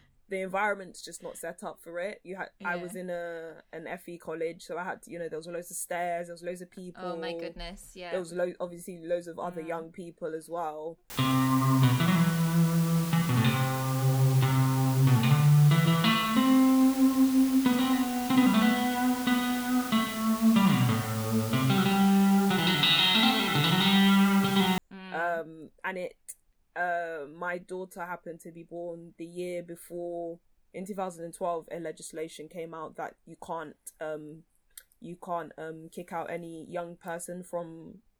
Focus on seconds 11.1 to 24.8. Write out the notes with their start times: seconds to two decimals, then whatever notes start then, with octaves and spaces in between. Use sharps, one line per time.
11.19 C3
11.83 B2
12.00 E3
12.08 F#3
12.16 E3
13.13 E3
13.29 B2
13.37 A2
13.44 C3
14.42 C3
15.07 B2
15.15 A2
15.23 C3
15.31 D3
15.71 E3
15.87 E3
16.04 A3
16.36 C4
17.66 B3
17.79 C4
17.93 B3
18.30 C4
18.37 B3
18.46 G3
18.54 A3
18.62 B3
19.27 B3
19.92 A3
20.56 G3
20.72 B2
20.89 A2
21.53 C3
21.70 G3
21.78 F#3
21.85 G3
22.50 F#3
22.58 E3
22.67 F#3
22.74 D3
22.83 E3
22.99 F#3
23.15 A3
23.23 C4
23.31 A3
23.39 G3
23.48 E3
23.55 D3
23.64 E3
23.72 F#3
23.80 G3
24.44 G3
24.56 G3
24.60 F#3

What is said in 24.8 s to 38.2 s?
Um, and it uh, my daughter happened to be born the year before in 2012 a legislation came out that you can't um you can't um kick out any young person from